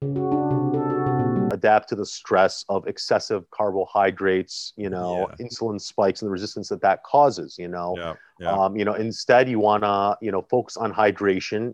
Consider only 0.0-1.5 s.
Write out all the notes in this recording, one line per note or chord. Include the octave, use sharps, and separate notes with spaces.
C#3
F#4
D4
C3
A4
F#4
C3
A#2
G3